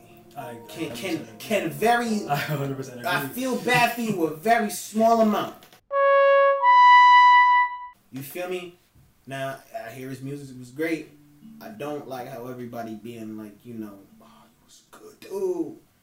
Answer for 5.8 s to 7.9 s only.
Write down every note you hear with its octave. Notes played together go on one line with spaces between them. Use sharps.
C#5
B5